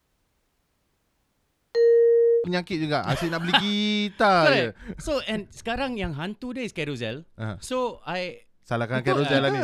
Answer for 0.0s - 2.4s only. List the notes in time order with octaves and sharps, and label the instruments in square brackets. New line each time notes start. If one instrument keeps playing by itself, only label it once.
[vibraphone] A#4